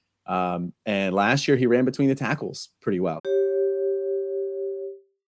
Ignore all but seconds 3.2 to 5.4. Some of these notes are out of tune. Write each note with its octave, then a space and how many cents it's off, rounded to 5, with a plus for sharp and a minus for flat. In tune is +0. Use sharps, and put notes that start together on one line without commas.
G4 +0 C#5 -15